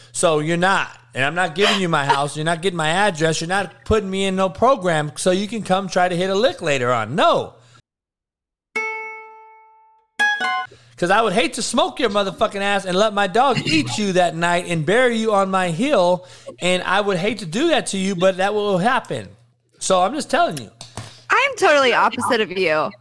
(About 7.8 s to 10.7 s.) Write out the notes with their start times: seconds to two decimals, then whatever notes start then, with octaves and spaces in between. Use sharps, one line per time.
8.76 A4
10.19 G#5
10.40 F#5 C6